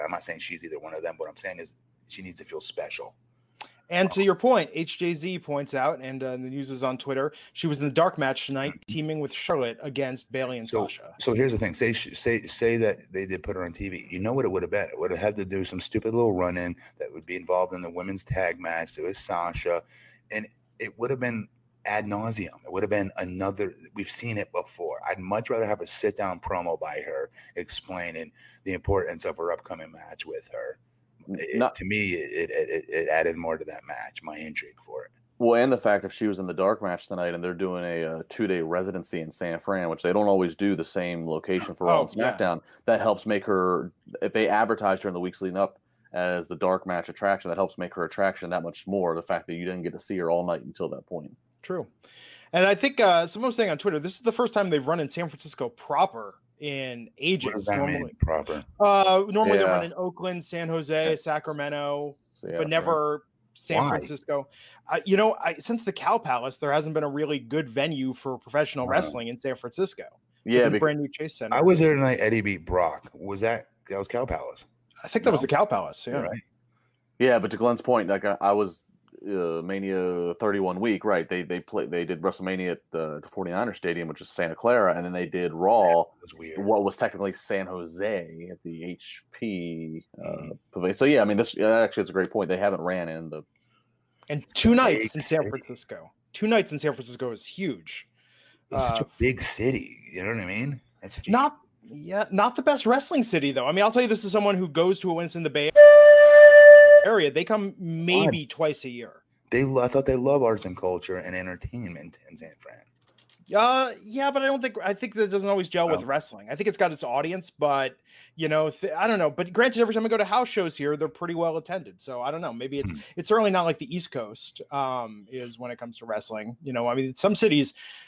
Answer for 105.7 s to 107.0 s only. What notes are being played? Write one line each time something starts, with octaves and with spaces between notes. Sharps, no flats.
D5